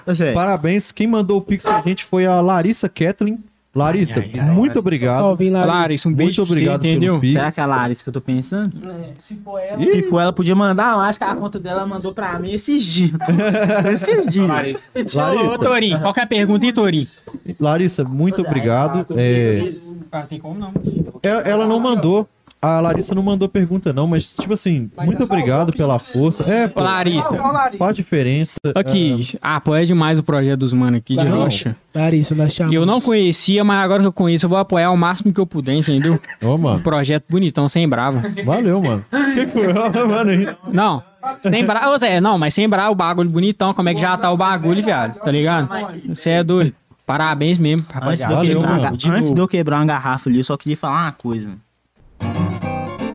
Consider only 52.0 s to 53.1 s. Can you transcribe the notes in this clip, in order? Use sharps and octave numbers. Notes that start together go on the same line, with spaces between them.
G2 A#2 C#3 A#3 F4
G2 D3 D#3 F3 F#3
A#2 D#3 F4 F#5
F#2 D#3 B3 G4 C5 G5
D2 F4 C#5
A3 A#3 C4 D4 A4 A#4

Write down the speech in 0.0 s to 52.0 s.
Ô, Zé, Parabéns. Quem mandou o Pix pra gente foi a Larissa Kathleen. Larissa, Ai, ai, muito Larissa. obrigado. Salve, Larissa. Larissa, um beijo Muito você, obrigado pelo entendeu? Será que é a Larissa que eu tô pensando? É, Se for ela, Se for ela, podia mandar. Eu acho que a conta dela mandou pra mim esses dias. esses dias. Larissa. Ô, ô, Torinho, qual que é a pergunta, hein, Torinho? Larissa, muito obrigado. É, Ah, tem como não. ela, ela não mandou. A Larissa não mandou pergunta, não, mas, tipo assim, muito obrigado pela força. É, pô, Larissa, faz diferença. aqui, apoia demais o projeto dos manos aqui de Não. rocha. Larissa, nós chamamos. Eu não conhecia, mas agora que eu conheço, eu vou apoiar o máximo que eu puder, entendeu? Ô, Um mano, projeto bonitão, sem brava. valeu, mano. que foi? Ó, mano, aí. Não, sem brava, ô Zé, não, mas sem brava, o bagulho bonitão, como é que já tá o bagulho, viado, tá ligado? Você é doido. Parabéns mesmo, Antes de, eu quebrar, mano. antes de eu quebrar uma garrafa ali, eu só queria falar uma coisa.